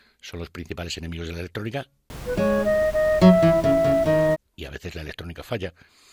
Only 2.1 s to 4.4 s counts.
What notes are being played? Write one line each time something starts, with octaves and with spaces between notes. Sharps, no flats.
B4
G#3 C#5
D#5
D#5
F#3 E5
E3
C#3 E5
C#3
D#3 D#5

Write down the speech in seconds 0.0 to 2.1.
son los principales enemigos de la electrónica